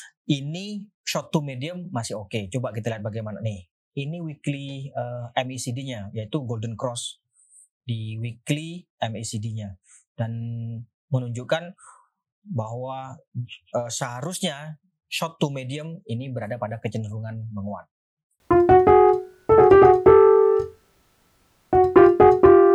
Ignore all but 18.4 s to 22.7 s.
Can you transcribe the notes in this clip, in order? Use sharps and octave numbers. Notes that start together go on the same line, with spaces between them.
F4
F#4
F#4 G#4
A4
F#4 G#4
G4
F#4 G#4
G4 A4
F#4
F4 G4
F#4 G#4
F4 G4